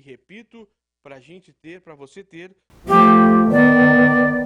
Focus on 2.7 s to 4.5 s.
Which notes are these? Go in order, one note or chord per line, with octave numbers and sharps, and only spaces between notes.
F3 A3 G4
D#3 B3 D5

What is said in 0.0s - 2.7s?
repito, para a gente ter, para você ter